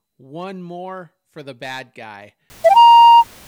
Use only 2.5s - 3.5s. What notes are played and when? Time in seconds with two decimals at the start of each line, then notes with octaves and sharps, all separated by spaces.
2.64 E5
2.70 G5
2.75 A#5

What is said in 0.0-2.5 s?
one more for the bad guy.